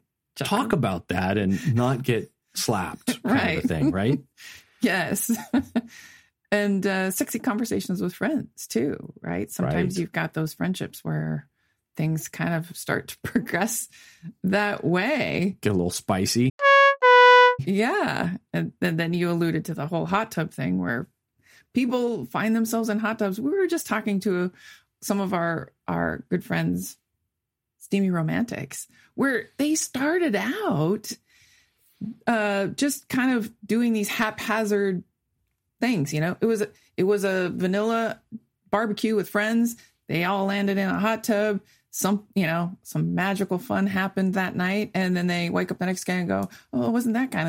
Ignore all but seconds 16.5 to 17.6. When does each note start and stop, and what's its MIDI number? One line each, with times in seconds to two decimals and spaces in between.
16.62 16.90 73
17.04 17.52 71